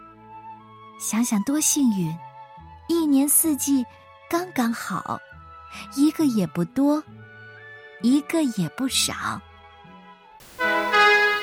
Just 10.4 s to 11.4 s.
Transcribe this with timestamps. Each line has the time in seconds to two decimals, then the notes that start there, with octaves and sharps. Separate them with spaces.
10.59 G#3 E4 B4
10.91 G#4